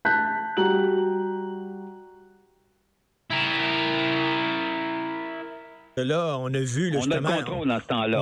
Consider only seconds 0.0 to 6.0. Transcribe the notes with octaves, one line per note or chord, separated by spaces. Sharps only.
A5 F#6 G6 B6
G3 F#4 A#5 F#7
E4 A#4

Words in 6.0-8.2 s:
là, on a vu on a contrôle dans ce temps-là.